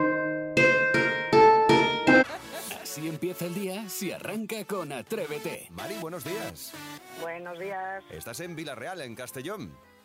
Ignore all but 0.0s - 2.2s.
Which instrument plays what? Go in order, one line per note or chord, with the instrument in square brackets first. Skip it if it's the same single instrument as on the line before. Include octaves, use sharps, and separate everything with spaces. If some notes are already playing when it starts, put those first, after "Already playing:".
Already playing: [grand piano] D#3 D#4 [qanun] C5
[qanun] C5
A#4
A4
A#4
[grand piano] C4 D#4 [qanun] C5